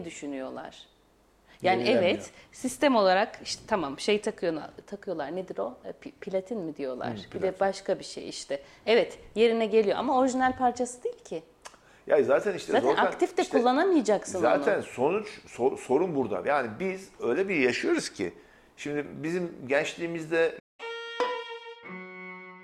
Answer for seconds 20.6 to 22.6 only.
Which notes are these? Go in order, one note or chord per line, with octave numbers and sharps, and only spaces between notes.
A#4
B4
F#3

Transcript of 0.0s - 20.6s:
düşünüyorlar. Yani Yenilenmiyor. evet sistem olarak işte tamam şey takıyorlar, takıyorlar nedir o? E, pi- Platin mi diyorlar? bir de başka bir şey işte. Evet yerine geliyor ama orijinal parçası değil ki. Ya zaten işte Zaten zaten aktif de işte kullanamayacaksın Zaten onu. sonuç so- sorun burada. Yani biz öyle bir yaşıyoruz ki şimdi bizim gençliğimizde,